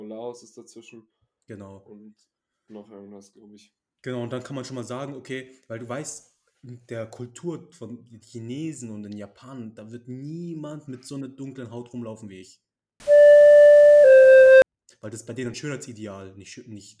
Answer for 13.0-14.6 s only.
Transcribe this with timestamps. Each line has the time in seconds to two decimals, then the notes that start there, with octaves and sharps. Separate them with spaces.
13.08 D5
14.04 C5